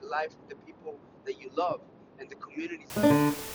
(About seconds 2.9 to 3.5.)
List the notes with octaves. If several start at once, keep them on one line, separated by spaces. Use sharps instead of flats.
G#3
D4
D3